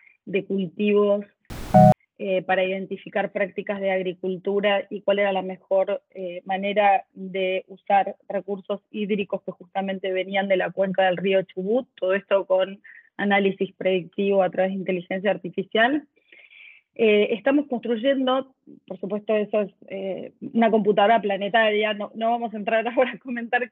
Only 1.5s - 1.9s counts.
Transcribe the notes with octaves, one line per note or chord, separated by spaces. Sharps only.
C3 E3 G3 D#5 F#5